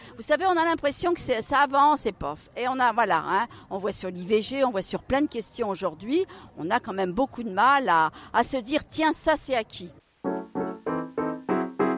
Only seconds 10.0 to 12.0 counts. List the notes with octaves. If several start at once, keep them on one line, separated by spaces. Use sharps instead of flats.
F#3 A3 C#4 E4 A4
F#3 A3 C#4 E4 A4
E3 C4 D#4 A4
E3 C4 D#4 A4
F#3 C4 E4 G#4
F#3 C4 E4 G#4